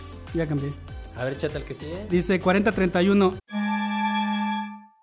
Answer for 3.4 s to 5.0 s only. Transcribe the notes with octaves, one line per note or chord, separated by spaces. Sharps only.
G#3 A5 D6 G#6